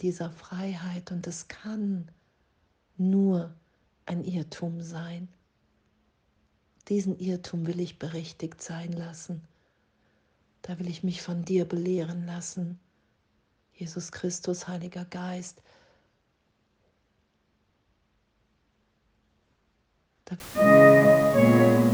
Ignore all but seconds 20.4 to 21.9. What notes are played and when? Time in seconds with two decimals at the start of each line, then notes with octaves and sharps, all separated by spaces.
20.58 C#3 E3 G#3 D#5
21.33 A#2 G#3 B3 C#5